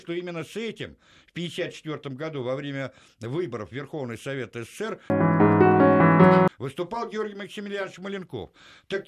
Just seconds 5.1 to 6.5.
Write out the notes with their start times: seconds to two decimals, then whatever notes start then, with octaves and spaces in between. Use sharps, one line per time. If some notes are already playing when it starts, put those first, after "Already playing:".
Already playing: G#2 E3 C#4 F#4
5.20 E3
5.40 G#2
5.60 F#4
5.80 C#4
6.00 E3
6.20 F#3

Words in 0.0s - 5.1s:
что именно с этим в 1954 году во время выборов Верховный Совет СССР